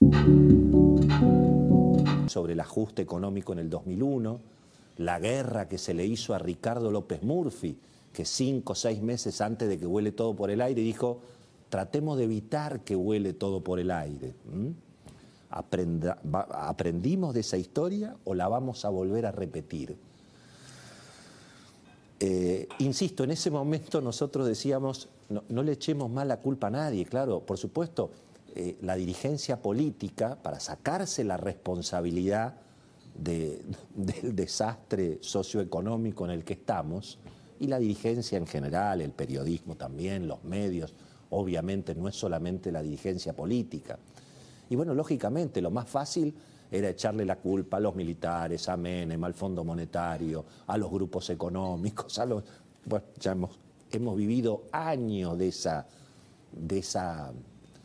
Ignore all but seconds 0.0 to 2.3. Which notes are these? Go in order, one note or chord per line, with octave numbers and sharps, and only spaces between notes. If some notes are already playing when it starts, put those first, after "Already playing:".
D2
D3 F#3 D4 F#4
D2
D3 F#3 D4 F#4
D3
F#3 B3
D3
F#3 B3
D3